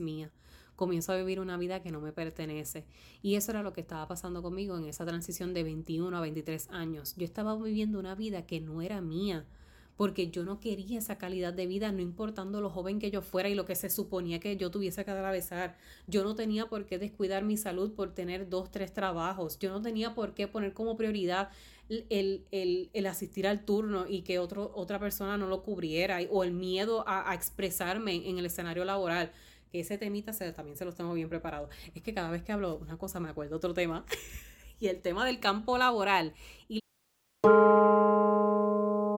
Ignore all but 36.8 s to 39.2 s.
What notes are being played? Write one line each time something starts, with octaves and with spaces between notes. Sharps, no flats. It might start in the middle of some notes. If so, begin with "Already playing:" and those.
G#3 A4 F6